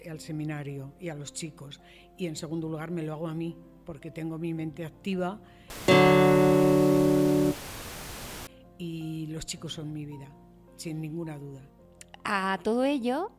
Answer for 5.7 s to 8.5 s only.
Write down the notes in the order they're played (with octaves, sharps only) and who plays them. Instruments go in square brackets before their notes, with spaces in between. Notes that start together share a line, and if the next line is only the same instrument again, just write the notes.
[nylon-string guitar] D3 F#3